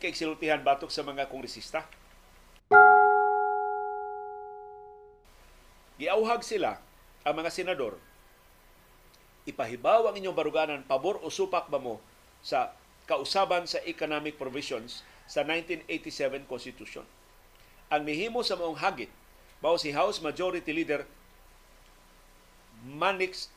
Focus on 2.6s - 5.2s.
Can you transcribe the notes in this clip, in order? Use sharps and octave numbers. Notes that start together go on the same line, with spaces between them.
G#4 F#5 G#5 F6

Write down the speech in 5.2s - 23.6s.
Giauhag sila ang mga senador, ipahibaw ang inyong baruganan, pabor o supak ba mo sa kausaban sa economic provisions sa 1987 Constitution. Ang mihimo sa maong hagit, mao si House Majority Leader Manix